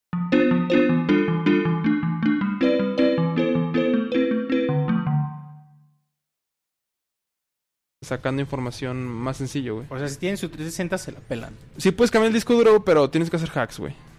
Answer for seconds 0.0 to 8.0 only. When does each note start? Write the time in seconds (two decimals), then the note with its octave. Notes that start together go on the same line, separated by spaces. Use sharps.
0.13 F3
0.32 B3 D4 F4 C5
0.51 F3
0.70 B3 D4 F4 C5
0.89 E3
1.09 G3 D4 F4 A4
1.28 E3
1.46 G3 D4 F4 A4
1.65 E3
1.84 A3 D4
2.03 E3
2.23 A3 D4
2.41 G3
2.61 C4 E4 B4 D5
2.79 G3
2.98 C4 E4 B4 D5
3.18 E3
3.36 B3 E4 A4 C5
3.55 E3
3.74 B3 E4 A4 C5
3.94 A3
4.12 C4 E4 B4
4.31 A3
4.50 C4 E4 B4
4.69 D3
4.88 F3 A3
5.07 D3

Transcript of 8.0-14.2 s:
sacando información más sencillo, güey. O sea, si tienen su 360 se la pelan. Sí puedes cambiar el disco duro, pero tienes que hacer hacks, güey.